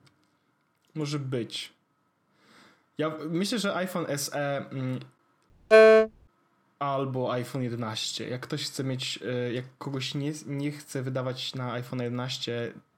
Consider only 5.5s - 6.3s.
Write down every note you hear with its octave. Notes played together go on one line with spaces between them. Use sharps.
A3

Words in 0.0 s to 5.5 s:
Może być. Ja myślę, że iPhone SE mm,